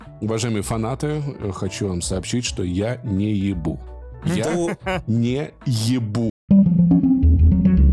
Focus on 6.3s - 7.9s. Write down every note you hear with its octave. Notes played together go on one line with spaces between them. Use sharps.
G3
F3
F3
C#4
C4
D#2
E1
F#3
F#3
C#2